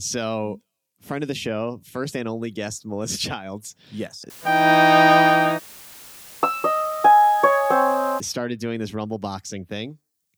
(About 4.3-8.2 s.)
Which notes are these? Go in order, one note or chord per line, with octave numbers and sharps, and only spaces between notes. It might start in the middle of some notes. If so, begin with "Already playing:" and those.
E3 D#4 G5
E6
D#5
G#5
C#5
C4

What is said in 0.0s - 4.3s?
So, friend of the show, first and only guest, Melissa Childs, Yes.